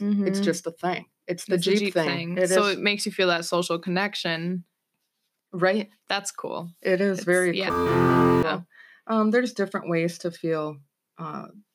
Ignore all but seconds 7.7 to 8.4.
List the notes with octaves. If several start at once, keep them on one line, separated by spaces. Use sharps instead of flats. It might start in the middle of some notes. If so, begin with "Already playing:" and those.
Already playing: F2 D6
C3 F3
F2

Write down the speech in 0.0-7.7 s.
It's Mhm. just a thing. It's the It's a Jeep, thing. It so is- it makes you feel that social connection. right. That's cool. It is It's- very yeah.